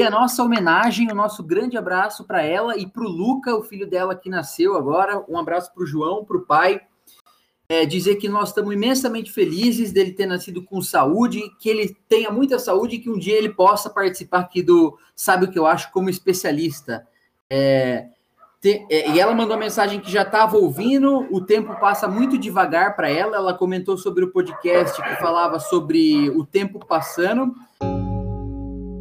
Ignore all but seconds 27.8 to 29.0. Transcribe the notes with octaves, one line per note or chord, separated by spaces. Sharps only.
A1 G#2 F#3 C#4 G#4